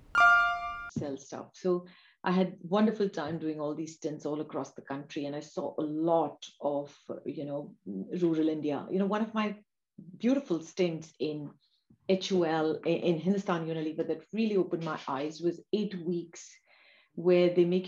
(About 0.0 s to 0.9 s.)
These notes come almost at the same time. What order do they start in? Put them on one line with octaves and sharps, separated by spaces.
F6 D6 F5